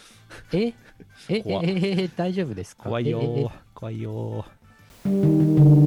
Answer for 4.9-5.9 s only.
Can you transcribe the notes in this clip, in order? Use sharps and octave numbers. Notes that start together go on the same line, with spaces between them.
G3
D#3
D#3
D3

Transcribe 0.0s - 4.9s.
え？え、え、え、え？大丈夫ですか？怖いよ怖いよ